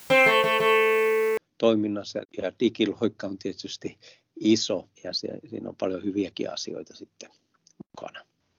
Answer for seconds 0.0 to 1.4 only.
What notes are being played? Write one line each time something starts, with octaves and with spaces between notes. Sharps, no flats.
C4
A3
A3
A3